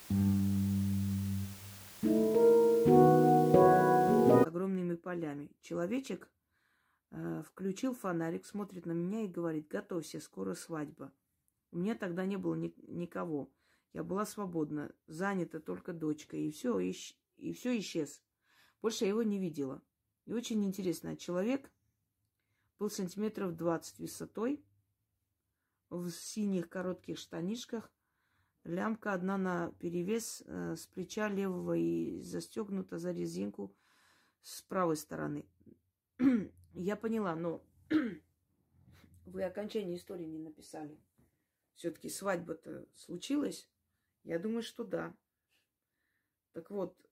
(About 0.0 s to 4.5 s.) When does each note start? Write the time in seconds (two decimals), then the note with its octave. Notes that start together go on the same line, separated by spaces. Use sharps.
0.10 G2
2.03 A3 D#4 E4
2.35 A#4
2.85 D#3 B3 F#4
3.54 F#3 E4 F#4 B4 C#5
4.07 F#3 A#3 G#4
4.26 B2 C4 C#4 G4 B4 D#5